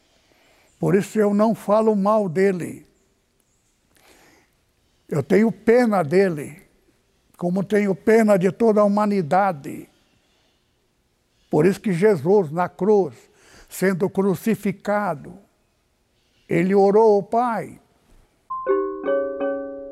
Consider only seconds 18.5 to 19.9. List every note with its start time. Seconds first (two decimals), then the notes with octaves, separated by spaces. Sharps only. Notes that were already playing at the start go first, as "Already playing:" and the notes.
Already playing: C6
18.67 D#4 G4 C5
19.04 C#4 G#4 C#5
19.40 C#4 G#4 C#5